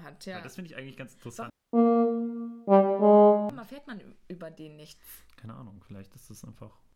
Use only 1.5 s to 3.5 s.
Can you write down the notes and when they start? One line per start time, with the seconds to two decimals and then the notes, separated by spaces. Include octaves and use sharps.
1.74 A#3
2.69 G3
3.01 G#3